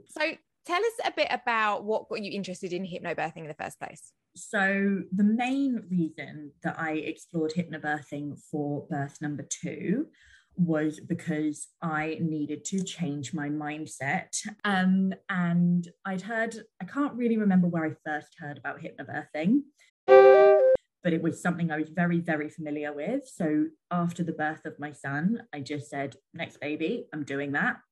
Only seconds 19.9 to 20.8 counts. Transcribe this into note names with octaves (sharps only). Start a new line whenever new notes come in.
G4 C5
C5
D#5
C5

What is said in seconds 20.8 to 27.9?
but it was something I was very, very familiar with. So after the birth of my son, I just said, next baby, I'm doing that.